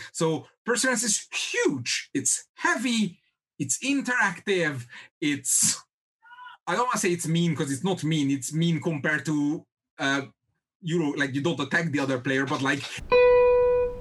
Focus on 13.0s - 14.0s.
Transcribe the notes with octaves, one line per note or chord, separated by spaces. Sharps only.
B4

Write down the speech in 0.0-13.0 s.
So Perseverance is huge. It's heavy. It's interactive. It's I don't want to say it's mean because it's not mean. It's mean compared to uh, you know, like you don't attack the other player, but like